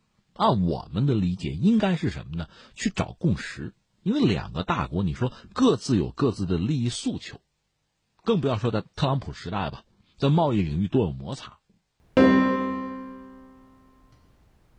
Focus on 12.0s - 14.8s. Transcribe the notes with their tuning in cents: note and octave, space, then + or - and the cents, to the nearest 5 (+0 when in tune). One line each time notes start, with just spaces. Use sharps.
G3 +0 C4 +0